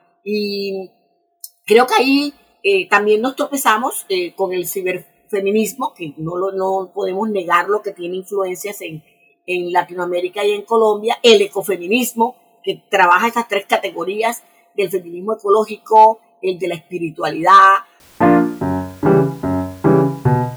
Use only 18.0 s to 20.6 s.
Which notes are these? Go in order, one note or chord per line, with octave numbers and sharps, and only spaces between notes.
F3 A#3 D4 F4
F#2
C#3 E3 G3
F#2
C#3 E3 G3
B2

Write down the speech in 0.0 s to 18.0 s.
Y creo que ahí eh, también nos tropezamos eh, con el ciberfeminismo, que no, lo, no podemos negarlo, que tiene influencias en, en Latinoamérica y en Colombia, el ecofeminismo, que trabaja estas tres categorías del feminismo ecológico, el de la espiritualidad,